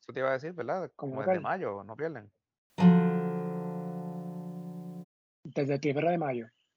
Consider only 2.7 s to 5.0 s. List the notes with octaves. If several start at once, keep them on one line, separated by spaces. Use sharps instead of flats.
D3 F3 F#3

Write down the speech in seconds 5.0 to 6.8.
Desde el primero de mayo.